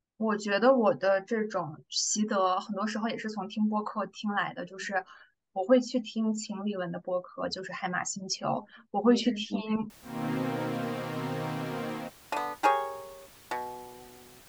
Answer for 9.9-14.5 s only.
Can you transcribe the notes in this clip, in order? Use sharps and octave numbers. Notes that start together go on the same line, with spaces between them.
B2 D#3 A#3 C4
D3 B3
G4 G#4 A#4 C#5
B2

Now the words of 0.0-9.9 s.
我觉得我的这种习得很多时候也是从听播客听来的，就是。我会去听秦理文的播客，就是海马星球。我会去听，